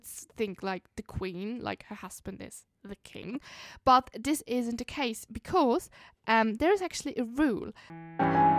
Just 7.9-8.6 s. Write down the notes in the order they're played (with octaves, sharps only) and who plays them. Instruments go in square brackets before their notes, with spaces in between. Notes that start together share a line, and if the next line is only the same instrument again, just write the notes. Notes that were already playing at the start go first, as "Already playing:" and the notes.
Already playing: [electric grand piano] E3
[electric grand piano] G2 E3 G3 C#4 [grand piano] G5
[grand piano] G#5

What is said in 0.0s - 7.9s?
think like the queen, like her husband is the king, but this isn't the case because um there is actually a rule.